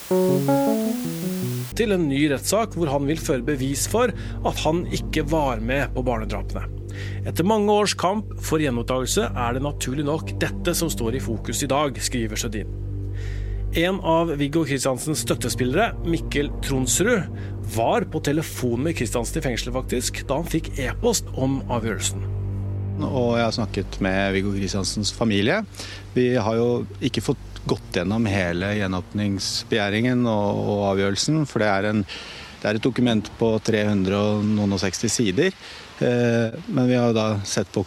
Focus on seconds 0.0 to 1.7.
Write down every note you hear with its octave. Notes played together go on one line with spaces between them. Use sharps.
F#3
C#3
C#4
A3
B3
E3
F#3
B2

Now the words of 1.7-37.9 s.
til en ny rettssak hvor han vil føre bevis for at han ikke var med på barnedrapene. Etter mange års kamp for gjenopptakelse er det naturlig nok dette som står i fokus i dag, skriver Sjødin. En av Viggo Kristiansens støttespillere, Mikkel Tronsrud, var på telefon med Kristiansen i fengselet faktisk, da han fikk e-post om avgjørelsen. Og jeg har snakket med Viggo Kristiansens familie. Vi har jo ikke fått gått gjennom hele gjenåpningsbegjæringen og, og avgjørelsen, for det er, en, det er, et dokument på 360 sider. Eh, men vi har da sett på